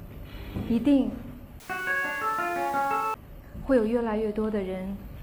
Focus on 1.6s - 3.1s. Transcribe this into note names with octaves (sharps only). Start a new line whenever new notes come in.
F#4
C#5
D4
A4
F4
C#4
C#4
A4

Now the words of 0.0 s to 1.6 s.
一定